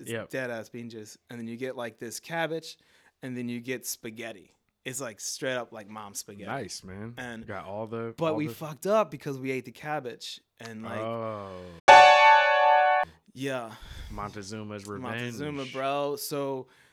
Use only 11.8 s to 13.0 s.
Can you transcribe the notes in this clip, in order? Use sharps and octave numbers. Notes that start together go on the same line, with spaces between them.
C#5 D5 F#5 G#5 A5